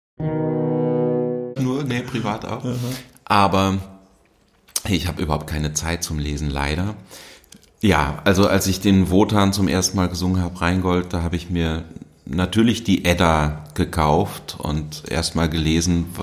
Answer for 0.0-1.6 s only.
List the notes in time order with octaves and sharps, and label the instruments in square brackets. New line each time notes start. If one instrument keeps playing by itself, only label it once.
[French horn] B2 [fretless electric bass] D#3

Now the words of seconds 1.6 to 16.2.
ja. nur, nee, privat auch. Aha. Aber ich habe überhaupt keine Zeit zum Lesen, leider. Ja, also als ich den Wotan zum ersten Mal gesungen habe, Rheingold, da habe ich mir natürlich die Edda gekauft und erstmal gelesen,